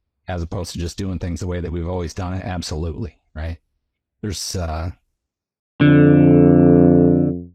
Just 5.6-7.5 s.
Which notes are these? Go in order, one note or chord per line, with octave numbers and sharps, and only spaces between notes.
F2 D3